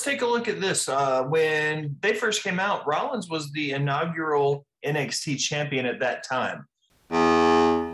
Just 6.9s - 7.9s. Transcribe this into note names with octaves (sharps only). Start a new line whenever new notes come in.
E2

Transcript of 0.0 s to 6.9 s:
take a look at this. Uh, when they first came out, Rollins was the inaugural NXT champion at that time.